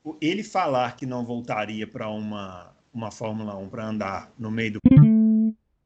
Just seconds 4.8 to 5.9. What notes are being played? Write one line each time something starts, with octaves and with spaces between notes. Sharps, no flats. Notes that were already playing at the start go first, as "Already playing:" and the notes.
B3
C4
D3
A3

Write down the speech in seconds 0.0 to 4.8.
ele falar que não voltaria para uma, uma Fórmula 1 para andar no meio do